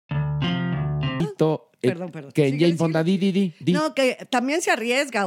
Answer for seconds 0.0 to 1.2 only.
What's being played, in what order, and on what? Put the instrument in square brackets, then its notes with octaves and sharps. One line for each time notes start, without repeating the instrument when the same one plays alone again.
[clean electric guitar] D2
C3 F3
D2
C3